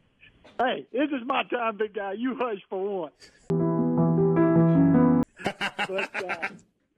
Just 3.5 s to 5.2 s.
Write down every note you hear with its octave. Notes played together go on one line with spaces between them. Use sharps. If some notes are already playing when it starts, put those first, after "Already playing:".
Already playing: E3 B3 G4
E4
B3
E3
G4
E4
E3
F#2
B3